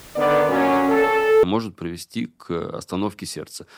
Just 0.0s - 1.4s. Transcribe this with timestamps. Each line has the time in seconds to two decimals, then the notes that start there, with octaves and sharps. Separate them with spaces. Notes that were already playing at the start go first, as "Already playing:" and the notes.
0.16 D3 D#3 B3 D5
0.49 A#2 F#3 C#4
0.89 A4